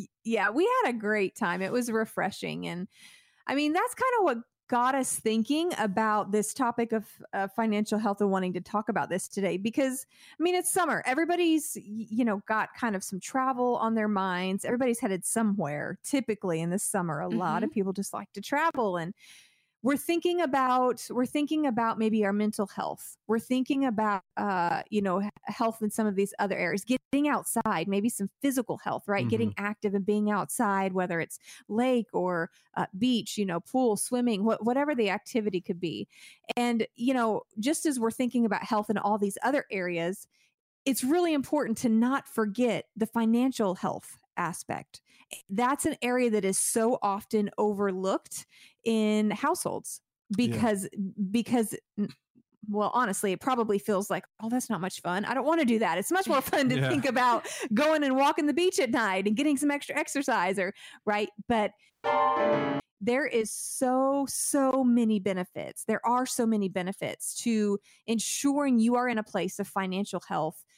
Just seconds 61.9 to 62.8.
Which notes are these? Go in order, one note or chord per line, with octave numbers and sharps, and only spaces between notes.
A#4 D5 G5 A5 C6
G3 A3 D4 E4
C#3